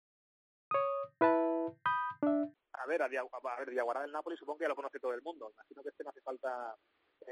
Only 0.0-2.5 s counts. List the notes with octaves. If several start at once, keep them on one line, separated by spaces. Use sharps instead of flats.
C#5 D#6
E4 B4 E5 A5
B5 D#6 G6
D4 E5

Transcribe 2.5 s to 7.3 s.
A ver, a, ver, Diaguara del Napoli supongo que ya lo conoce todo el mundo. Imagino que este no hace falta